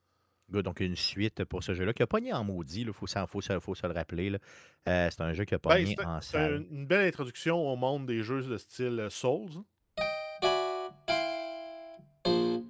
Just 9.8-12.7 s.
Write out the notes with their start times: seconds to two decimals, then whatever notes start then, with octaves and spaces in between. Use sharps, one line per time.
9.98 D#5 G5
10.42 F#4 D5 E5 G#5 B5
11.08 E4 F5 G5 C6
12.25 A#1 F3 C5